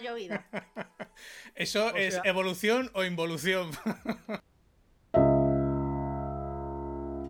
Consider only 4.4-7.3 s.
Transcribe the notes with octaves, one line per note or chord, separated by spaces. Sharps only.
C#2 D#5 E5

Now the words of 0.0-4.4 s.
llovido. ¿Eso O es sea- evolución o involución?